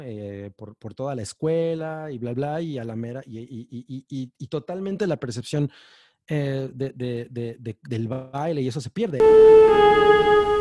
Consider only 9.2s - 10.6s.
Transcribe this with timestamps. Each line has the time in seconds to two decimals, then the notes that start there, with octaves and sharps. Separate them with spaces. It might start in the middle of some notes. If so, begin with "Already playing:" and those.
Already playing: A4
9.71 G#4